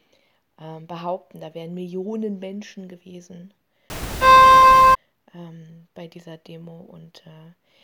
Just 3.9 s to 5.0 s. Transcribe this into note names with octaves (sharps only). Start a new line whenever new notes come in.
C5